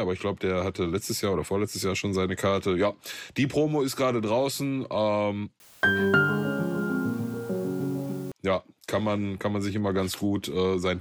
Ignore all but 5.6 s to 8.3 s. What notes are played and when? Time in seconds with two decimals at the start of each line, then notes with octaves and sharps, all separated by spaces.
5.83 G2 G6
5.99 G3
6.14 D3 F6
6.29 G#3
6.44 C#4
6.59 F3
6.74 G#3
6.89 C4
7.05 A#2
7.19 A#2
7.34 A#3
7.49 F#3
7.64 C#3
7.80 C#3
7.95 C#4
8.09 F#3